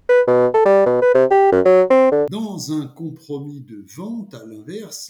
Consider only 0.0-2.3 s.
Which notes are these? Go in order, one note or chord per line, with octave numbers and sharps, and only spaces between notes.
B4
B2
A4
G3
B2
B4
C3
G4
F#2
F#3
C4
D3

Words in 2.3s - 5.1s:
Dans un compromis de vente, à l'inverse,